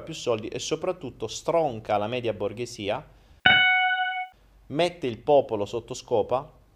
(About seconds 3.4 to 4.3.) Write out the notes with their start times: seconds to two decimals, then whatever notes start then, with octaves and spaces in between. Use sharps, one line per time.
3.46 F#5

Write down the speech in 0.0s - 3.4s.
più soldi e soprattutto stronca la media borghesia,